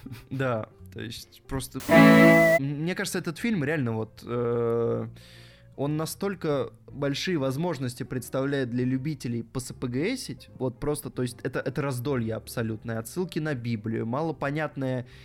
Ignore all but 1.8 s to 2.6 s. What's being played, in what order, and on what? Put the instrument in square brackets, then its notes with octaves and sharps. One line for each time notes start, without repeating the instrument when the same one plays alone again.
[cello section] E3 A3 C#4 E4 [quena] E5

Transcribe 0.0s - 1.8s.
Да, то есть просто...